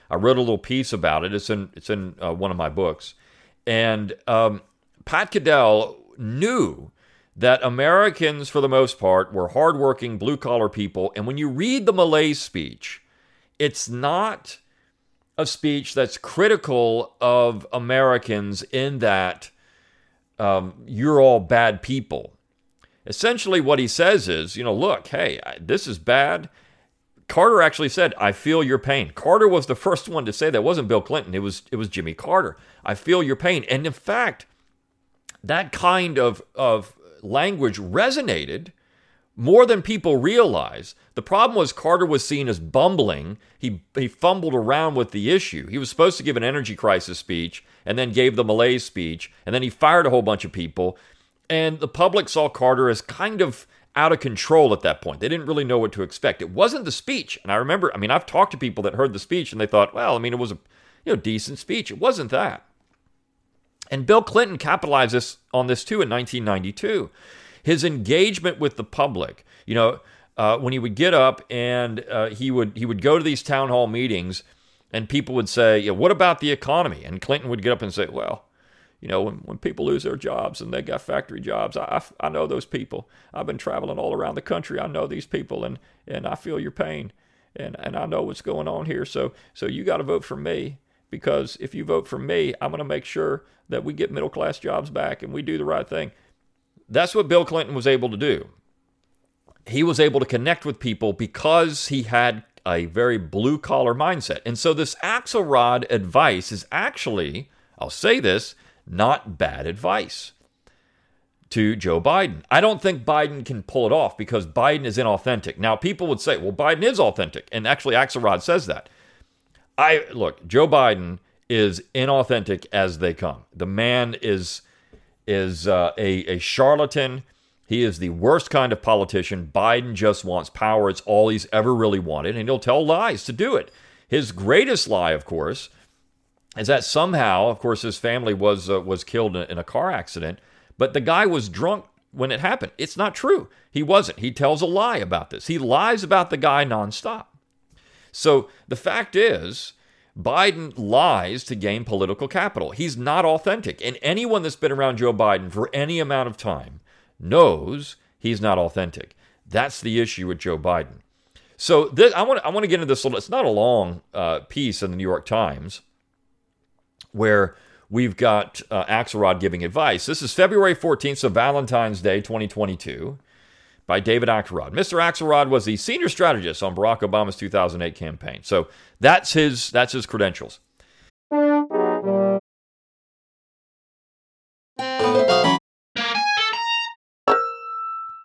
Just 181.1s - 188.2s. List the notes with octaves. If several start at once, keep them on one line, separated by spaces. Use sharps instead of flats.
D4
F#3 B3 D#4 G4 G#4
A#2 G3
C4 G5
A2 B3
C5 E5
B1 F#4 F5 D#6
E3 F#3 C#4 B5
A#3
G#5
A4
A#5
A#4 C5 C#5 E6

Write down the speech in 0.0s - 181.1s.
I wrote a little piece about it. It's in, it's in uh, one of my books. And um, Pat Caddell knew that Americans, for the most part, were hardworking, blue collar people. And when you read the Malaise speech, it's not a speech that's critical of Americans in that um, you're all bad people. Essentially, what he says is, you know, look, hey, this is bad. Carter actually said, "I feel your pain." Carter was the first one to say that. It wasn't Bill Clinton. It was it was Jimmy Carter. I feel your pain, and in fact, that kind of of language resonated more than people realize. The problem was Carter was seen as bumbling. He he fumbled around with the issue. He was supposed to give an energy crisis speech and then gave the Malaise speech, and then he fired a whole bunch of people. And the public saw Carter as kind of out of control at that point. They didn't really know what to expect. It wasn't the speech. And I remember, I mean, I've talked to people that heard the speech and they thought, well, I mean, it was a you know decent speech. It wasn't that. And Bill Clinton capitalized on this too in 1992. His engagement with the public, you know, uh, when he would get up and uh, he would he would go to these town hall meetings, and people would say, yeah, "What about the economy?" And Clinton would get up and say, "Well, you know, when, when people lose their jobs and they got factory jobs, I, I, I know those people. I've been traveling all around the country. I know these people and, and I feel your pain and, and I know what's going on here. So, so you got to vote for me because if you vote for me, I'm going to make sure that we get middle class jobs back and we do the right thing. That's what Bill Clinton was able to do. He was able to connect with people because he had a very blue collar mindset. And so this Axelrod advice is actually, I'll say this, not bad advice to Joe Biden. I don't think Biden can pull it off because Biden is inauthentic. Now, people would say, well, Biden is authentic. And actually, Axelrod says that. I look, Joe Biden is inauthentic as they come. The man is is uh, a, a charlatan. He is the worst kind of politician. Biden just wants power. It's all he's ever really wanted, and he'll tell lies to do it. His greatest lie, of course, is that somehow, of course, his family was uh, was killed in a car accident, but the guy was drunk when it happened. It's not true. He wasn't. He tells a lie about this. He lies about the guy nonstop. So the fact is, Biden lies to gain political capital. He's not authentic. And anyone that's been around Joe Biden for any amount of time knows he's not authentic. That's the issue with Joe Biden. So this, I want I want to get into this. Little, it's not a long uh, piece in the New York Times where we've got uh, Axelrod giving advice. This is February 14th, so Valentine's Day 2022 by David Axelrod. Mr. Axelrod was the senior strategist on Barack Obama's 2008 campaign. So that's his that's his credentials.